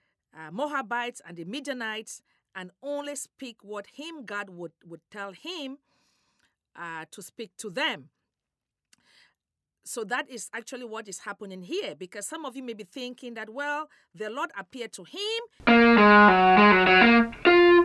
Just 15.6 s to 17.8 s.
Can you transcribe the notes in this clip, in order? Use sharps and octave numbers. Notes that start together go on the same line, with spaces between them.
A#3
G#3
F#3
G#3
F#3
F#3
A#3
F4